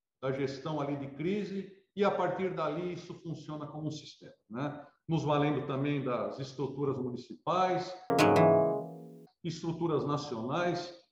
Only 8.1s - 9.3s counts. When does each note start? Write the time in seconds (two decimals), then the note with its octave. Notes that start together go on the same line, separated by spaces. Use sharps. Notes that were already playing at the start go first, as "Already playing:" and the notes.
Already playing: F2 C#3 A#3
8.19 G#2 F#3 G#3
8.36 E3